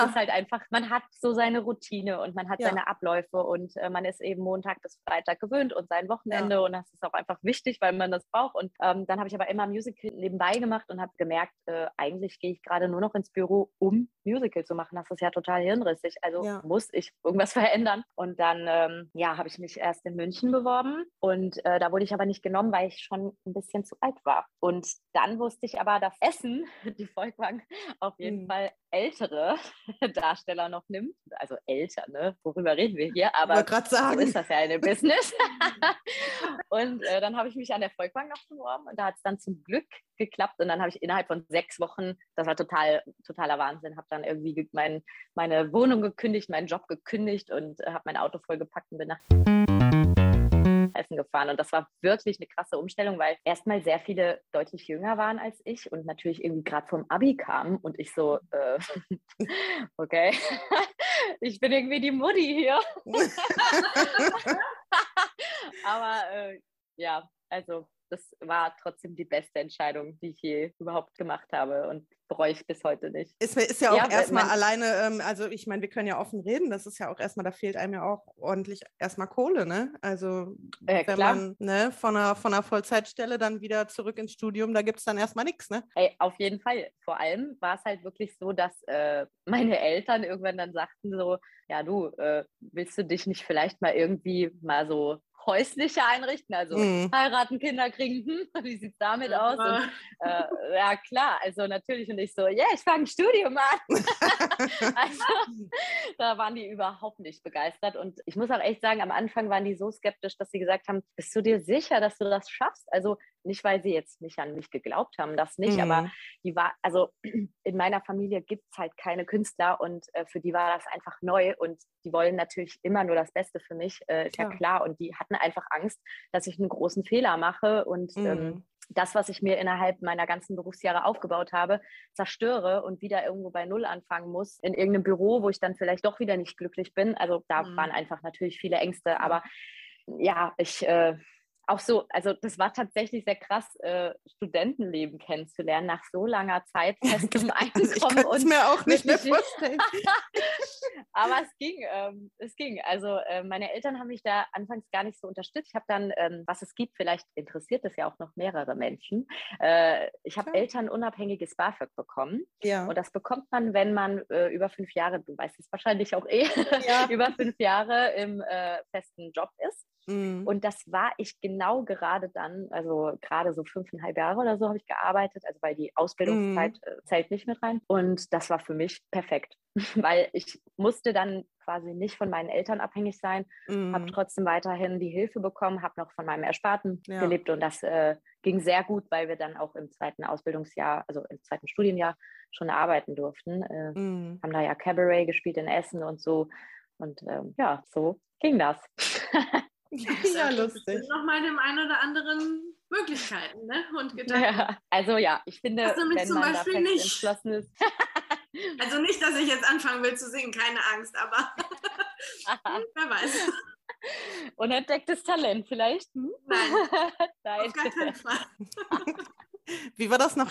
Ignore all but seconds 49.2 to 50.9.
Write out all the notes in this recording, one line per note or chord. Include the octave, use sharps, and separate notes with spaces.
F2
G#3
G2
B2
D#3
F2
F#2
A#1
E2
F#3